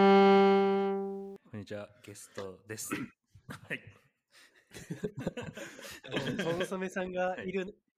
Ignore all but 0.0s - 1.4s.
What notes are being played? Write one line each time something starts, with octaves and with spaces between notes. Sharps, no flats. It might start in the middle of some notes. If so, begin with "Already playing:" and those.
Already playing: G3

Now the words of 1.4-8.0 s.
こんにちは。ゲストです。はい。コンソメさんがいる、